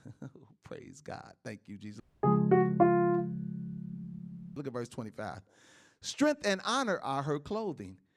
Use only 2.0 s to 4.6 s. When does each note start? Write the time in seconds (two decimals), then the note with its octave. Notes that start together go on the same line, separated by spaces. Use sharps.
2.23 C#3 F3 G#3 G#4
2.51 F#4
2.80 F4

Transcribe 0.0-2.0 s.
Praise God. Thank you, Jesus.